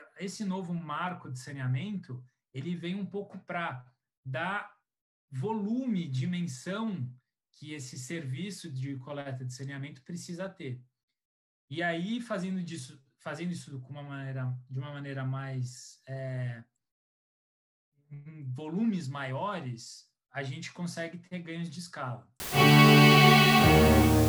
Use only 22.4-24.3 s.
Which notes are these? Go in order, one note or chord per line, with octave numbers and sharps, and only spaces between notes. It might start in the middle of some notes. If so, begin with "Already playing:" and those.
D3 A3 F#4 G4
D#2 A2 D#3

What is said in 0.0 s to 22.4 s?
esse novo marco de saneamento ele vem um pouco para da volume, dimensão que esse serviço de coleta de saneamento precisa ter. E aí, fazendo disso, fazendo isso com uma maneira, de uma maneira mais é, volumes maiores, a gente consegue ter ganhos de escala.